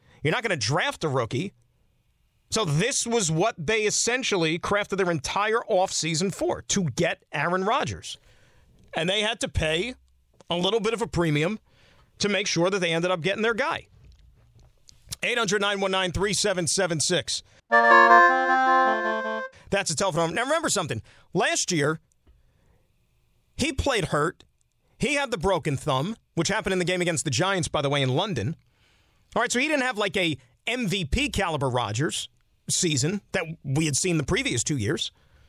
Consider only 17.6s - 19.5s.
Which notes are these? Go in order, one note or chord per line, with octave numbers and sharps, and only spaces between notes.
A#3 D5
D5
F4 C#5
F4 C5
C4
C4
F4
A3
A3
A3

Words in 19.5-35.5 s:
That's a telephone. Number. Now remember something. Last year, he played hurt. He had the broken thumb, which happened in the game against the Giants, by the way, in London. All right, so he didn't have like a MVP caliber Rodgers season that we had seen the previous two years.